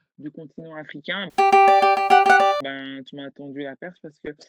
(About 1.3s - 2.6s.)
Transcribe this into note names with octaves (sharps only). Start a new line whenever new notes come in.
G4
G4
D5
G4
G4
G4 F#5
G4 F#5
D5